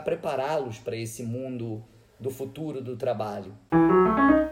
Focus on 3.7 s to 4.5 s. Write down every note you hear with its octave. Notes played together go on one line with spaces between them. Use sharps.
E3
F#3
A3
C#4
D#4